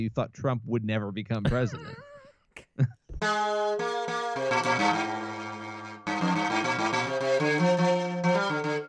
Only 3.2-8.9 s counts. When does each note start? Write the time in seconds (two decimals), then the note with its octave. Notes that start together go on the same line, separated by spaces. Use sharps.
3.22 G#3
3.79 A#3
4.08 A#3
4.36 C3
4.51 A#2
4.65 A#2
4.79 G2
4.93 G#2
6.07 G2
6.21 F2
6.35 G2
6.50 G#2
6.64 A#2
6.79 G#2
6.93 A#2
7.07 C3
7.21 C3
7.40 D3
7.59 F3
7.78 F3
8.24 F3
8.35 G3
8.49 D3
8.64 D3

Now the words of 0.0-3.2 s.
you thought Trump would never become president.